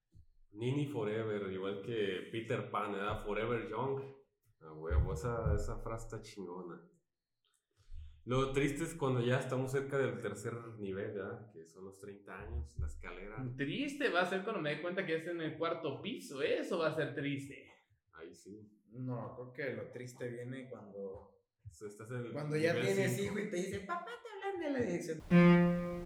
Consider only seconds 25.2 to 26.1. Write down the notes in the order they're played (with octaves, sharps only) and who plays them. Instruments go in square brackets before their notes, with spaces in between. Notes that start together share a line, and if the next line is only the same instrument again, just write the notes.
[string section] F3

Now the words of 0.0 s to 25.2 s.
Nini Forever, igual que Peter Pan, ¿verdad? Forever Young. A huevo, esa, esa frase está chingona. Lo triste es cuando ya estamos cerca del tercer nivel, ¿verdad? Que son los 30 años, la escalera. Triste va a ser cuando me dé cuenta que es en el cuarto piso. Eso va a ser triste. Ahí sí. No, creo que lo triste viene cuando, O sea, estás en el cuando ya tienes cinco. hijo y te dice, papá, te hablan de la dirección.